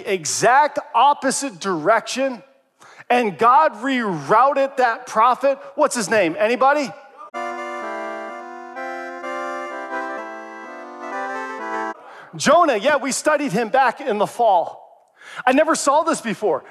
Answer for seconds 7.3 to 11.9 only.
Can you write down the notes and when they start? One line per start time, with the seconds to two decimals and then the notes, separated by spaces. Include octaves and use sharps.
7.34 B3 F4 D5 F5
7.57 D5 F5
7.81 A3 E4 G4
8.28 B3 F4
8.75 C4 F4 E5 G5
9.22 C4 F4 D5 F5
9.70 C4 E4 G4
9.92 B4
10.00 C5
10.09 D5
10.17 A3 E4 G4 C5 E5
10.63 B3 D4 F4
11.02 E5
11.11 C4 G4 B4 D5
11.29 D5
11.34 A4 C5
11.49 A4
11.59 A3 E4 G4 B4
11.72 A4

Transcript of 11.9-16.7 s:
Jonah. Yeah, we studied him back in the fall. I never saw this before.